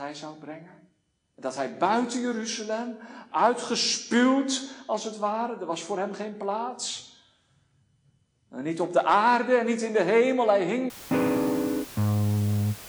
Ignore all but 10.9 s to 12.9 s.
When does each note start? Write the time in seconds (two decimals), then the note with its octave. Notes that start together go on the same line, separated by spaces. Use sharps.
11.11 C4 D4 D#4 G#4 A4 B4
11.97 G#2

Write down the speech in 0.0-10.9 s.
hij zou brengen. Dat hij buiten Jeruzalem, uitgespuwd als het ware, er was voor hem geen plaats. Niet op de aarde en niet in de hemel. Hij hing